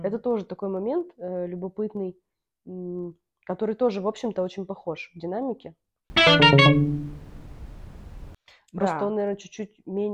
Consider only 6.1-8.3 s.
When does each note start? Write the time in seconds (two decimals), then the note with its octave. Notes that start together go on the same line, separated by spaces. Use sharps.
6.17 E4
6.27 E3 D4
6.40 D3 A#4
6.53 C#3
6.59 C#5
6.66 D3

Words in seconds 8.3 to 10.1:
Просто да. он, наверное, чуть-чуть